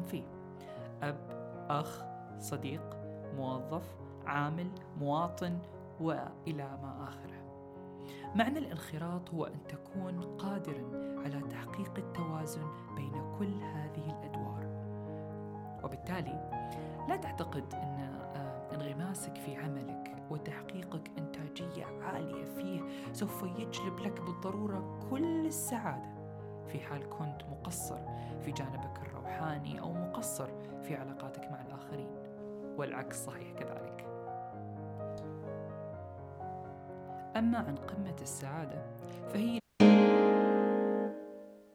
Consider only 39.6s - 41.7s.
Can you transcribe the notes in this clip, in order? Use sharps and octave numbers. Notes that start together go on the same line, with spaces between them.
G#3 A#3 C4 D4 D#4 G#4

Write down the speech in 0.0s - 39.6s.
فيه. أب أخ صديق موظف عامل مواطن وإلى ما آخره. معنى الانخراط هو أن تكون قادرا على تحقيق التوازن بين كل هذه الأدوار. وبالتالي لا تعتقد آه، انغماسك في عملك وتحقيقك إنتاجية عالية فيه سوف يجلب لك بالضرورة كل السعادة. في حال كنت مقصر في جانبك الروحاني أو مقصر في علاقاتك مع الآخرين. والعكس صحيح كذلك. أما عن قمة السعادة فهي